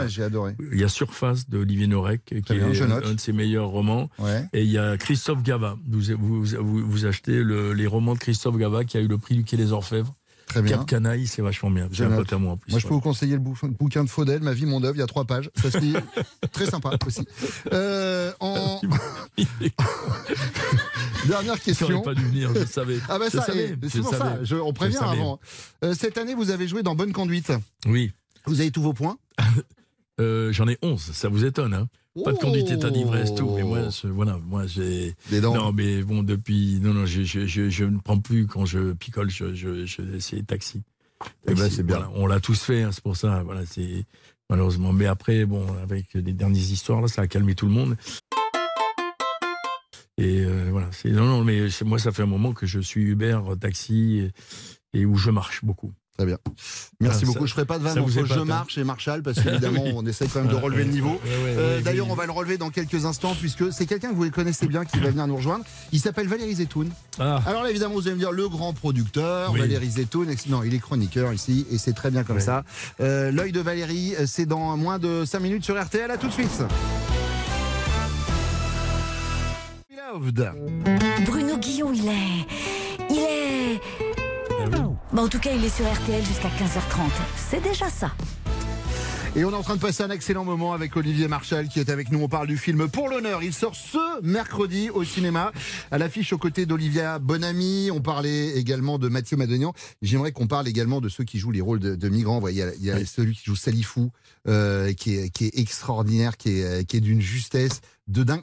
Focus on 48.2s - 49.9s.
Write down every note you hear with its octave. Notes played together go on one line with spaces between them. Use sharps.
A4 C5
F4 E5
A4 C5
F4
C5 E5
F4 F5
C5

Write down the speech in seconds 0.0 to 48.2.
là j'ai adoré. Il y a Surface d'Olivier Norek, qui bien, est un, de ses meilleurs romans. Ouais. Et il y a Christophe Gava. Vous, vous, vous, vous achetez le- les romans de Christophe Gava, qui a eu le prix du Quai des Orfèvres. Très bien. Cap Canaille, c'est vachement bien. J'ai un pote à moi en plus. Moi, je peux vous conseiller le bou- bouquin de Faudel, Ma vie, mon œuvre, il y a trois pages. Ça se lit très sympa aussi. Euh, en... Dernière question. Pas dû venir, je savais. Ah bah Je ça, c'est pour ça, je- on prévient avant. Euh, cette année, vous avez joué dans Bonne Conduite. Oui. Vous avez tous vos points Euh, J'en ai 11, ça vous étonne, hein Pas de conduite état d'ivresse, tout, mais moi, je- voilà, moi j'ai. Des dents. Non, mais bon, depuis. Non, non, je, je, je, je ne prends plus quand je picole, je, je, je, c'est taxi. Eh ben, c'est bien. voilà, on l'a tous fait, hein, c'est pour ça, voilà, c'est. Malheureusement. Mais après, bon, avec les dernières histoires, là, ça a calmé tout le monde.